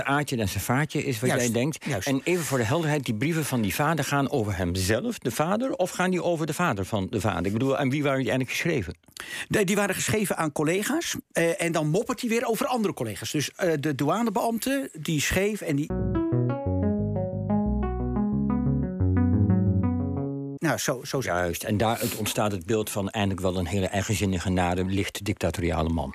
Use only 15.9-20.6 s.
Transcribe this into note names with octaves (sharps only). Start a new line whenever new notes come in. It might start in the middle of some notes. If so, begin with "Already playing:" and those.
Already playing: B1 F#3
G#1
E4
B2
C#4
F#2
G#3
G#1
F#3
G#1
G#3
B1
F#4
B2
G#3
C#2
B3
C#3
F#3
F#2
B3
G#2
F#3
F#2
B3
C#3
C#3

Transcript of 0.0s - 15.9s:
een aardje en zijn vaartje, is wat jij denkt. Juist. En even voor de helderheid, die brieven van die vader... gaan over hemzelf, de vader, of gaan die over de vader van de vader? Ik bedoel, aan wie waren die eigenlijk geschreven? Die waren geschreven aan collega's collega's. Uh, en dan moppert hij weer over andere collega's. Dus uh, de douanebeambte, die schreef en die...